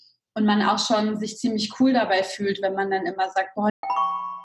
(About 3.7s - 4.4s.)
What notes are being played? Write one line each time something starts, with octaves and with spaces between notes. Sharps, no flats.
G5
B5
C#6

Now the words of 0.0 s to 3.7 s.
Und man auch schon sich ziemlich cool dabei fühlt, wenn man dann immer sagt, boah,